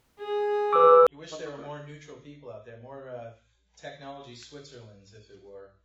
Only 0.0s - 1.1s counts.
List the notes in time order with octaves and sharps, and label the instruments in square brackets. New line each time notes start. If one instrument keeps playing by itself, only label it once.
[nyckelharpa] G#4
[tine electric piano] B4 D6 [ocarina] E6